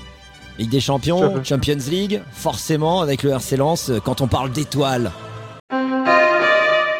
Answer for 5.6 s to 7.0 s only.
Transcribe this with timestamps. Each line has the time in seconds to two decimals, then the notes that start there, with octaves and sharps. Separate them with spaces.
5.71 C4
6.05 F4 D#5
6.39 D5 D#5